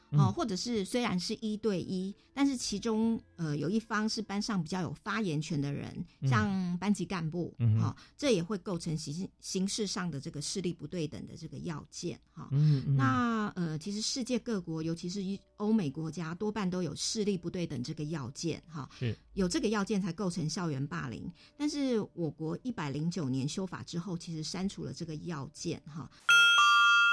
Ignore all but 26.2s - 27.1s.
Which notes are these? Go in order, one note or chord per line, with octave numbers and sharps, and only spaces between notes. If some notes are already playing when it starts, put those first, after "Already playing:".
F6 E7
D6